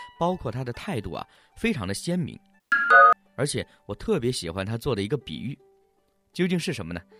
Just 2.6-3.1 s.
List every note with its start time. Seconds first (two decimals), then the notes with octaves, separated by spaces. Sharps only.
2.72 F6 G#6
2.90 A#4 C#5 F5 D#6 F#6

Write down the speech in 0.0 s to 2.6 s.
包括她的态度啊，非常的鲜明，